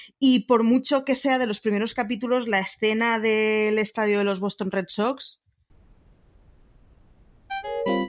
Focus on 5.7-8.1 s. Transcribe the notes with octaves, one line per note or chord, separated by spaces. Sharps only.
G5
G#4 A#4 C#5
G3 C4 F4 B5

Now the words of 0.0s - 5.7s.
Y por mucho que sea de los primeros capítulos, la escena del estadio de los Boston Red Sox.